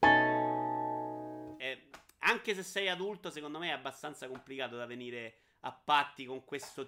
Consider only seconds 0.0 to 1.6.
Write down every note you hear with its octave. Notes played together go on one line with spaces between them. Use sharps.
B2 A3 C#4 D#4 A4 G#5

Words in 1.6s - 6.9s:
Eh, anche se sei adulto, secondo me è abbastanza complicato da venire a patti con questo